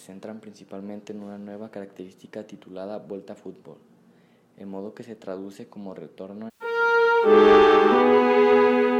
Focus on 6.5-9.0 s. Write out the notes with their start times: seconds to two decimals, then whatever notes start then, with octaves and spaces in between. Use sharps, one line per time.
6.64 A#4
7.25 G#3 D#4 F#4 G4 A4
7.95 B3 G#4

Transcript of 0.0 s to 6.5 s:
centran principalmente en una nueva característica titulada Volta Fútbol. El modo que se traduce como retorno